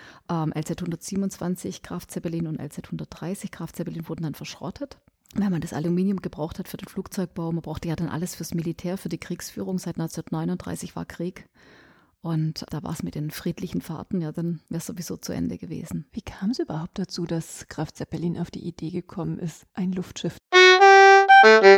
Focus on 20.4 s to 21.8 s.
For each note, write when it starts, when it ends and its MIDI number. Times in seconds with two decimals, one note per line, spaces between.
20.54 20.73 66
20.81 21.19 67
21.29 21.41 79
21.44 21.56 57
21.63 21.72 55